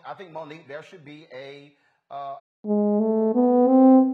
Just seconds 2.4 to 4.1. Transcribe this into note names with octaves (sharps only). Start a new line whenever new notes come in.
G#3
A3
B3
C4